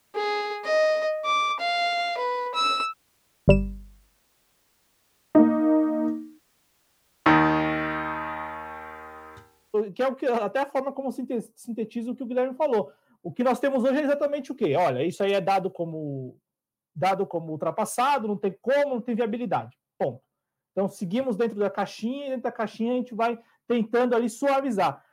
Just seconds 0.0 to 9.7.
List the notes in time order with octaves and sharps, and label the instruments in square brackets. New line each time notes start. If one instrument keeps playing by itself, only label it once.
[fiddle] G#4
D#5
D6
F5
B4
E6
[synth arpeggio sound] G1 G3 E7
[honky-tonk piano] A#3 D#4
[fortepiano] D#2 D#3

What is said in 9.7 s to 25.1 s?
que é o que até a forma como sintetiza o que o Guilherme falou. O que nós temos hoje é exatamente o quê? Olha, isso aí é dado como dado como ultrapassado, não tem como, não tem viabilidade. Ponto. Então seguimos dentro da caixinha e dentro da caixinha a gente vai tentando ali suavizar.